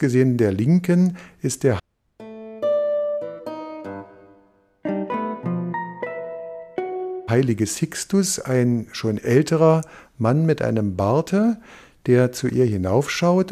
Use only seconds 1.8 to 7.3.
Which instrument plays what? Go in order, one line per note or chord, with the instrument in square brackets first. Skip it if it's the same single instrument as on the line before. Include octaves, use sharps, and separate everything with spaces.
[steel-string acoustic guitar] A3
D5
E3
D#4
G2
[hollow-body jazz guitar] G3 D4 D#4
A3 B3 B4
B2 F3
A#5
B4 E5
F#4